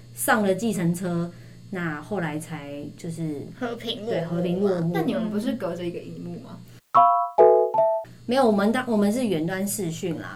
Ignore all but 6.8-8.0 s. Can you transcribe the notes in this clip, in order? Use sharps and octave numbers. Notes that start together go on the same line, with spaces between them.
F5 B5 C#6 E6
F#4 A4 B4 E5 G#5
E5 A5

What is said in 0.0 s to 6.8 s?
上了计程车。那后来才就是和平对和平落幕。那你们不是隔着一个荧幕吗？